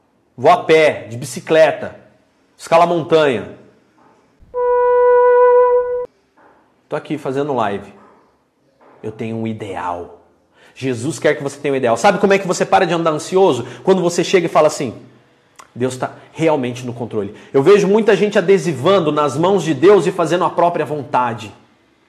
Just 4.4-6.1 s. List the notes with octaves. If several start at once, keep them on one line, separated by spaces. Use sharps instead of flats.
B4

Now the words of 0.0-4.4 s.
Vou a pé, de bicicleta, escala montanha.